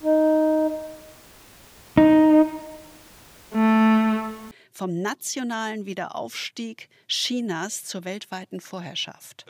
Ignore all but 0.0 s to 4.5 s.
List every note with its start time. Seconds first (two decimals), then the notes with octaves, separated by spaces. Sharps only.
0.03 D#4
1.97 D#4
3.54 A3